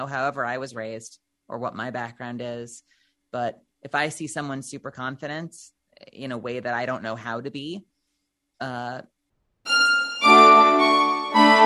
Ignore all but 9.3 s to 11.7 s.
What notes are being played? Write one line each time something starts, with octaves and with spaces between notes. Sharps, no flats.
F6
A3 D4 F#4 A4 D6
C#6
A3 D4 B5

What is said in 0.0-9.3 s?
however I was raised or what my background is. But if I see someone super confident in a way that I don't know how to be, uh,